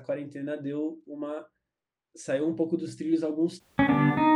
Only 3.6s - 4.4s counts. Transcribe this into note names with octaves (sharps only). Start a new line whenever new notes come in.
C#4
D3 G3 B3 D4
D#4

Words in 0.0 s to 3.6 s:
quarentena deu uma. saiu um pouco dos trilhos alguns